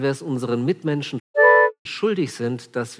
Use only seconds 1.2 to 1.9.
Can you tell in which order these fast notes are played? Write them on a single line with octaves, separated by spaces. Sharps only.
A4 D5 B4